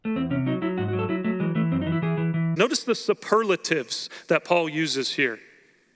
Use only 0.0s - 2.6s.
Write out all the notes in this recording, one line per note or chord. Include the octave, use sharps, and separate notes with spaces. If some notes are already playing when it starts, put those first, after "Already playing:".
A3
E2 C4
C3 C#4
F#3 D#4
F#3 E4
G#2 F#4
F#4
F#3
A4
F#3 E4
F#3 A3
E3 G#3
E3 A3
F#2 C4
D#4
E3
E4
E3 G#4
E3
E3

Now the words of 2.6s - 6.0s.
Notice the superlatives that Paul uses here.